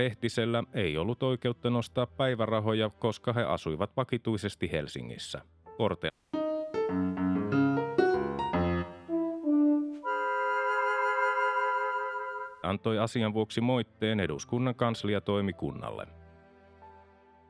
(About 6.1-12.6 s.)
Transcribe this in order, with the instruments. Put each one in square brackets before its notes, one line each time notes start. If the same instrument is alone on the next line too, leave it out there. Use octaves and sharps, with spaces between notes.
[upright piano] D#4
A4
F#2
F#2
G#2
C#3
A#4
F#4
C#2
A#5
F2
[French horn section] E4
D4
[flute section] G#4 C5 B5 F6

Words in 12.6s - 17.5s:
antoi asian vuoksi moitteen eduskunnan kansliatoimikunnalle.